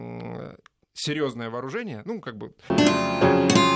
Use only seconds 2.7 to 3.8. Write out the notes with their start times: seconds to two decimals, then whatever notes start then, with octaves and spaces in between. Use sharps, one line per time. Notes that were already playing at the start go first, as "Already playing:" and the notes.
Already playing: F2 C#3 F#3 A3
2.78 D4
2.87 F4
3.21 F2 C#3 F#3 C#4 G#4
3.50 F#4
3.55 F4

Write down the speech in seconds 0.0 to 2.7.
серьезное вооружение, ну, как бы